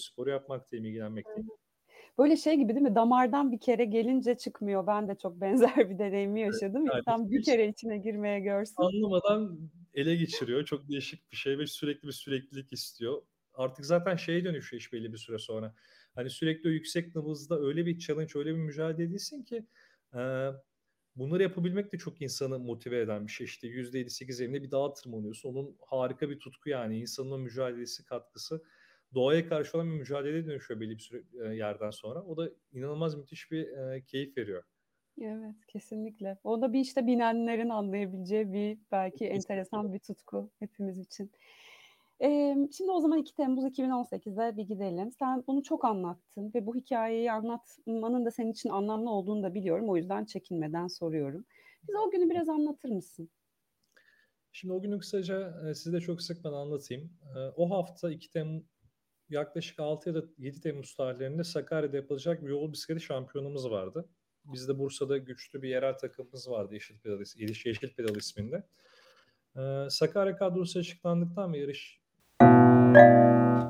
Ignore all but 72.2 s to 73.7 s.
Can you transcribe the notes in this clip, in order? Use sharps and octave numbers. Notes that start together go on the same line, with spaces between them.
A1 B2 F5
D5 D#5 F5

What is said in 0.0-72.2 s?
sporu yapmaktayım, ilgilenmekteyim. Böyle şey gibi değil mi? Damardan bir kere gelince çıkmıyor. Ben de çok benzer bir deneyimi yaşadım. Evet, İnsan bir kere içine girmeye görsün. Anlamadan ele geçiriyor. Çok değişik bir şey ve sürekli bir süreklilik istiyor. Artık zaten şeye dönüşüyor iş belli bir süre sonra. Hani sürekli o yüksek nabızda öyle bir challenge, öyle bir mücadele edilsin ki e, bunları yapabilmek de çok insanı motive eden bir şey. İşte %7-8 evinde bir dağa tırmanıyorsun. Onun harika bir tutku yani. insanın o mücadelesi, katkısı doğaya karşı olan bir mücadeleye dönüşüyor belli bir süre e, yerden sonra. O da inanılmaz müthiş bir e, keyif veriyor. Evet kesinlikle. O da bir işte binenlerin anlayabileceği bir belki kesinlikle. enteresan bir tutku hepimiz için. Ee, şimdi o zaman 2 Temmuz 2018'e bir gidelim. Sen bunu çok anlattın ve bu hikayeyi anlatmanın da senin için anlamlı olduğunu da biliyorum. O yüzden çekinmeden soruyorum. Bize o günü biraz anlatır mısın? Şimdi o günü kısaca e, size çok sıkmadan anlatayım. E, o hafta 2 Temmuz yaklaşık 6 ya da 7 Temmuz tarihlerinde Sakarya'da yapılacak bir yol bisikleti şampiyonumuz vardı. Bizde Bursa'da güçlü bir yerel takımımız vardı Yeşil Pedal, Yeşil Pedal isminde. Ee, Sakarya kadrosu açıklandıktan ve yarış